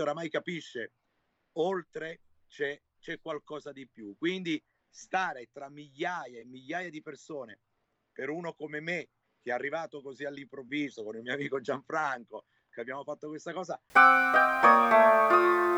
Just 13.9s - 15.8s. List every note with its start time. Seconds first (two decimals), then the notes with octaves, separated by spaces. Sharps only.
13.95 C4 F#5 D6 E6
14.34 D#5 F5 G5
14.63 A#3 C#5 D5 D#6
14.91 A3
15.30 F4 D#6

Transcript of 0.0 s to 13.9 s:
oramai capisce, oltre c'è, c'è qualcosa di più. Quindi stare tra migliaia e migliaia di persone, per uno come me, che è arrivato così all'improvviso con il mio amico Gianfranco, che abbiamo fatto questa cosa